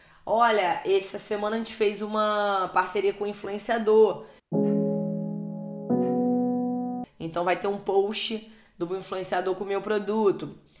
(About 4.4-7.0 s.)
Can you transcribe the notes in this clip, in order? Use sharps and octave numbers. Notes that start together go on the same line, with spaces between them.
E3 G#3 C#4 G#4
C#3 F#3 B3